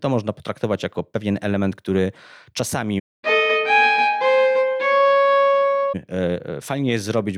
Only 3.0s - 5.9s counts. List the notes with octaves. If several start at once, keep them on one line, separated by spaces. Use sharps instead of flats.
A4 D#5
G5 G#5
C5
C#5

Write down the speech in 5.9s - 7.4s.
e, e, fajnie jest zrobić,